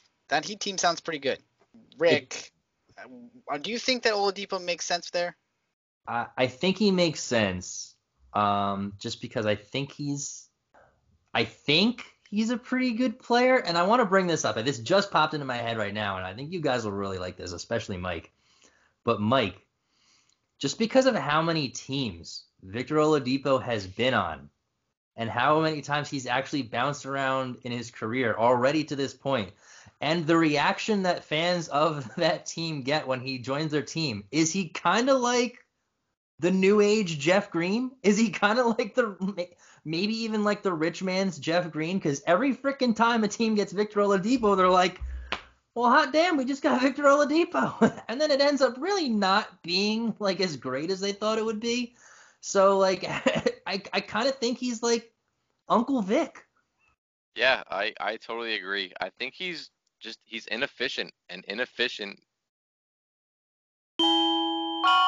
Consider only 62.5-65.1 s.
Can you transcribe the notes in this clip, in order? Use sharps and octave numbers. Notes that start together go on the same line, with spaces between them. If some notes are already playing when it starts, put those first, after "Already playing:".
E4 G#5 G7
F#5 G5 B5 C#6 F6 F#7